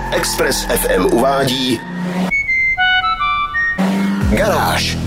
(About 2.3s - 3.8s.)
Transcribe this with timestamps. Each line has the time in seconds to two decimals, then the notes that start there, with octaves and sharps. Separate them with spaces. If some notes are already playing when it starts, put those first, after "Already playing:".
2.31 C#7
2.48 C7
2.77 F#5
3.02 E6
3.20 D6
3.54 A#6